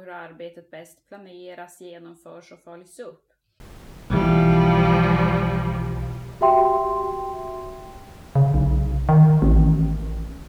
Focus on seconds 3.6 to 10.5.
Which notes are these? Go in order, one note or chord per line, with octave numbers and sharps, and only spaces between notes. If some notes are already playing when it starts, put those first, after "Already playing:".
B1 E3 F3 G3
F#4 G4 E5 G5 C6
C#3
B1
D#3
A1